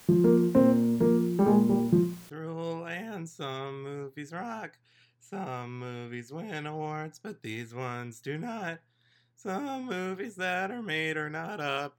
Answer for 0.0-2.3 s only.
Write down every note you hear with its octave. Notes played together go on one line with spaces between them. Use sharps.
F3
A#3
A#2 C4
F3 A#3
G3
A#2 G#3
G3
F3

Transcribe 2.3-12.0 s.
rule and some movies rock. Some movies win awards, but these ones do not. Some movies that are made are not up